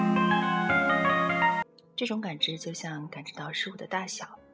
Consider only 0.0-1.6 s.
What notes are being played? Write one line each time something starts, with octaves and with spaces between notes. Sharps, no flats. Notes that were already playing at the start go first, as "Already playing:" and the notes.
Already playing: F3 G#3 C4
C5
G#5
F#5
F3 G#3 C#4 F5
D#5
C#5
D#5
F5
A#5